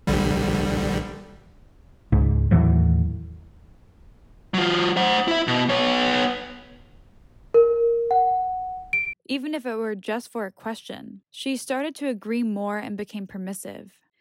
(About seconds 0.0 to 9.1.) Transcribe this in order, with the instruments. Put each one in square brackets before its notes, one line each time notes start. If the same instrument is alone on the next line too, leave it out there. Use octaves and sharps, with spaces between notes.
[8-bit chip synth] A#1 D3 G3
[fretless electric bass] C#2 G#2
D#2 A2 E3 F#3
[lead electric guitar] F#3 F4
C5 F#5
E4 E5
B2
B3 C#5
[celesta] A#4
F#5
D7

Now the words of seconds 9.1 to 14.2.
even if it were just for a question. She started to agree more and became permissive.